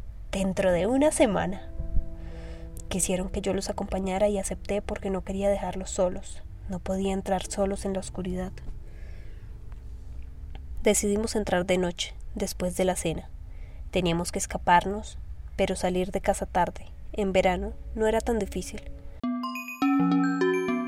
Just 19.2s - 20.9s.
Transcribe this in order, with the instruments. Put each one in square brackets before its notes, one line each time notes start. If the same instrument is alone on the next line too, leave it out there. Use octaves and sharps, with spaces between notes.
[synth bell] B3
C6
D#7
D#7
C#4
F3
C#4
G6
F#4
D7
B3